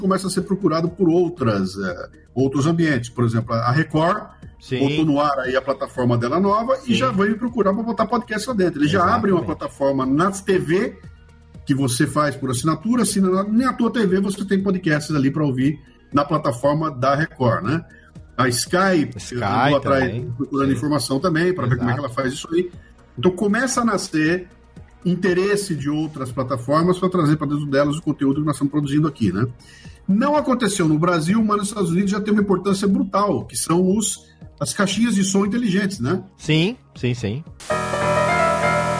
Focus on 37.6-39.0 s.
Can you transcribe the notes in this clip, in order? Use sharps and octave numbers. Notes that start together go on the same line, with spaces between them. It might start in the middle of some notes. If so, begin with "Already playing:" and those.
E1 D#5
D5
E1
D#5
E1 F5
E5
E1 F5